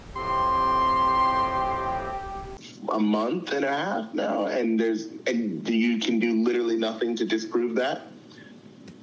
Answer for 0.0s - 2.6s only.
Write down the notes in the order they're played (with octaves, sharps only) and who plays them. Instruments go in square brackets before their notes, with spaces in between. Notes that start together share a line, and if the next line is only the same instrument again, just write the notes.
[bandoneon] F2 A2 C4 [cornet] G4 [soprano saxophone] C6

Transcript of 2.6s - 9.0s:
a month and a half now, and there's and you can do literally nothing to disprove that